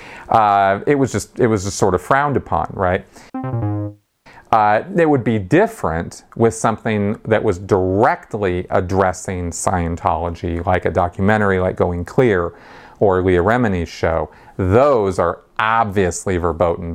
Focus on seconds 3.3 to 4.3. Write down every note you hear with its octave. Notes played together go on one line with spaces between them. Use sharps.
C4
C3
A#2
G#2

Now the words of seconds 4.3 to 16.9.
Uh, it would be different with something that was directly addressing Scientology, like a documentary like Going Clear or Leah Remini's show. Those are obviously verboten.